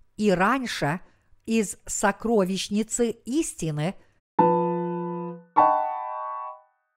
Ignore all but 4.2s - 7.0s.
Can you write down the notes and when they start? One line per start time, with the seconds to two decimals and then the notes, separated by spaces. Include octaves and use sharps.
4.39 F3 B4 A5
5.56 D#5 F#5 G5 A5 B5 C#6